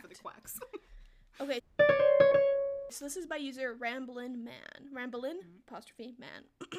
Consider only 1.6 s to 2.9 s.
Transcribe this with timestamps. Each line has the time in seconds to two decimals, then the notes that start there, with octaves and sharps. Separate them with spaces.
1.79 D5
1.89 C#5
1.99 C5
2.20 C#5
2.34 C#5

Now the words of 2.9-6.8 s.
so this is by user ramblin man. Ramblin apostrophe man.